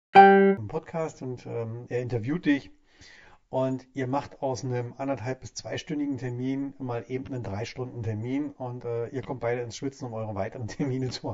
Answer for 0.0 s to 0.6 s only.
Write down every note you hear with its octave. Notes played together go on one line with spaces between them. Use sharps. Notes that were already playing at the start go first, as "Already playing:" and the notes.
G3 G5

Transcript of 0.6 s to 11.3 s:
im Podcast und ähm, er interviewt dich und ihr macht aus einem anderthalb bis zweistündigen Termin mal eben einen drei Stunden Termin und äh, ihr kommt beide ins Schwitzen, um eure weiteren Termine zu